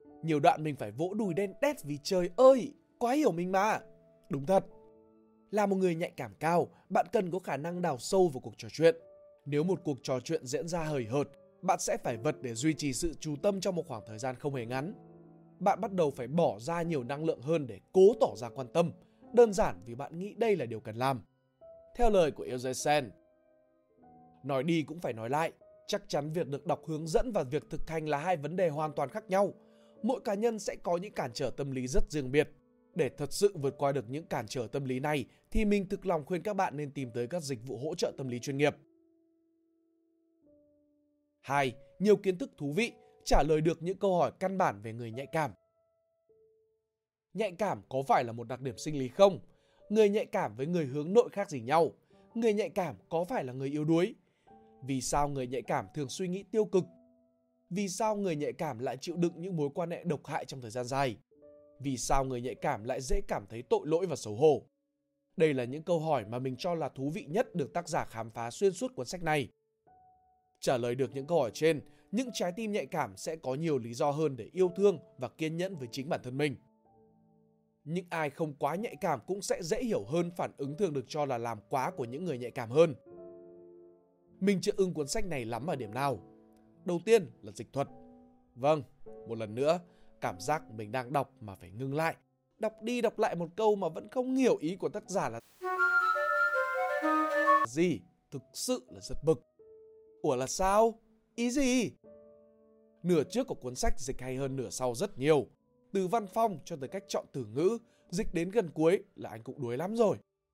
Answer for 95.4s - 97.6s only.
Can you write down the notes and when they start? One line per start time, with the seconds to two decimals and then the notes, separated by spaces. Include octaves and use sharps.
95.62 F#4
95.78 F6
96.01 E6
96.15 D5
96.34 F6
96.53 C5
96.76 F#5
96.89 D5
97.01 D#4
97.30 D5
97.46 C#6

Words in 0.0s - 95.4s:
Nhiều đoạn mình phải vỗ đùi đen đét vì trời ơi, quá hiểu mình mà. Đúng thật. Là một người nhạy cảm cao, bạn cần có khả năng đào sâu vào cuộc trò chuyện. Nếu một cuộc trò chuyện diễn ra hời hợt, bạn sẽ phải vật để duy trì sự chú tâm trong một khoảng thời gian không hề ngắn. Bạn bắt đầu phải bỏ ra nhiều năng lượng hơn để cố tỏ ra quan tâm, đơn giản vì bạn nghĩ đây là điều cần làm. Theo lời của Ilse nói đi cũng phải nói lại, chắc chắn việc được đọc hướng dẫn và việc thực hành là hai vấn đề hoàn toàn khác nhau mỗi cá nhân sẽ có những cản trở tâm lý rất riêng biệt. Để thật sự vượt qua được những cản trở tâm lý này thì mình thực lòng khuyên các bạn nên tìm tới các dịch vụ hỗ trợ tâm lý chuyên nghiệp. 2. Nhiều kiến thức thú vị, trả lời được những câu hỏi căn bản về người nhạy cảm. Nhạy cảm có phải là một đặc điểm sinh lý không? Người nhạy cảm với người hướng nội khác gì nhau? Người nhạy cảm có phải là người yếu đuối? Vì sao người nhạy cảm thường suy nghĩ tiêu cực? Vì sao người nhạy cảm lại chịu đựng những mối quan hệ độc hại trong thời gian dài? Vì sao người nhạy cảm lại dễ cảm thấy tội lỗi và xấu hổ? Đây là những câu hỏi mà mình cho là thú vị nhất được tác giả khám phá xuyên suốt cuốn sách này. Trả lời được những câu hỏi trên, những trái tim nhạy cảm sẽ có nhiều lý do hơn để yêu thương và kiên nhẫn với chính bản thân mình. Những ai không quá nhạy cảm cũng sẽ dễ hiểu hơn phản ứng thường được cho là làm quá của những người nhạy cảm hơn. Mình chưa ưng cuốn sách này lắm ở điểm nào. Đầu tiên là dịch thuật. Vâng, một lần nữa, cảm giác mình đang đọc mà phải ngưng lại. Đọc đi đọc lại một câu mà vẫn không hiểu ý của tác giả là